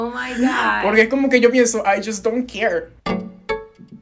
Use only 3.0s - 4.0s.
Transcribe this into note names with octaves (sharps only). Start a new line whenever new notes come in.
B1 A2 F#3 B4 D5
A4 C#5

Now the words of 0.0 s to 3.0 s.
Oh my god. Porque es como que yo pienso, I just don't care.